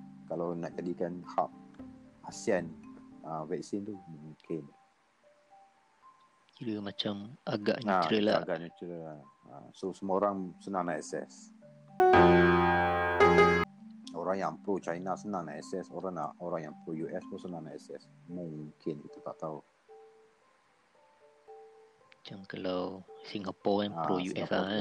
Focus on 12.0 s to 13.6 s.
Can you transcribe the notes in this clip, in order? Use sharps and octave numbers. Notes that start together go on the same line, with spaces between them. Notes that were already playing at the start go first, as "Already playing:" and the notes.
Already playing: F#4
F2 F3
F2 F3 G#4
G#4